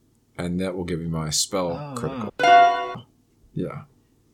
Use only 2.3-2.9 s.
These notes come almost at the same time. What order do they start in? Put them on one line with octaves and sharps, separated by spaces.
B4 F5 F#4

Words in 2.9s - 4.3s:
wow. Yeah.